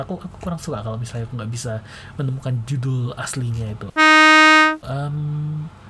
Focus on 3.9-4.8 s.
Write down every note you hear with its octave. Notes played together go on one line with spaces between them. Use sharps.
D#4